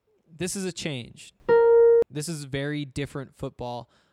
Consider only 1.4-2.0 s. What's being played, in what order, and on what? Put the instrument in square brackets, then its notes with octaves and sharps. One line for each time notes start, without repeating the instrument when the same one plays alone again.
[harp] A#4